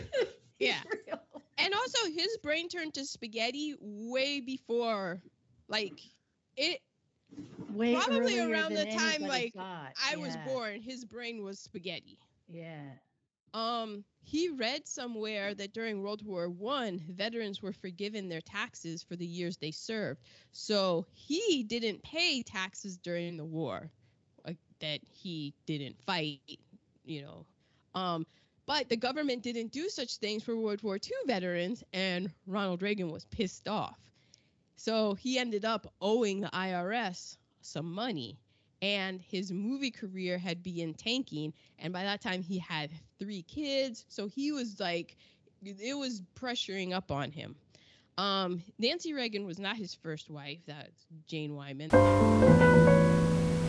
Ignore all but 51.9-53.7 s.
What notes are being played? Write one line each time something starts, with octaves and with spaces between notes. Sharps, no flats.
G2 C5
A3
C5
E2 B4
B4
E2 B4
C#5